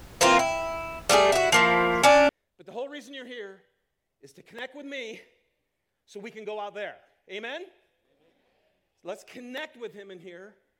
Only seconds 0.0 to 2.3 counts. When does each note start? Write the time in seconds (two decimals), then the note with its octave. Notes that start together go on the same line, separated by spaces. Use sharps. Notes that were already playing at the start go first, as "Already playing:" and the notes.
0.21 E3 A#3 C4 F4
0.39 E4
1.09 G3 A3 F#4 G#4
1.32 E4 F#4
1.52 F3 A#3 E4
2.03 C#4 D4 D5